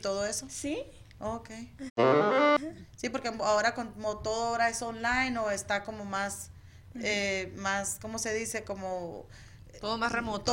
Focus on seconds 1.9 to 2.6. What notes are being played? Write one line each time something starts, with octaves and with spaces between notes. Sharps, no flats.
A#2
C3
D3
G#3
C4
D4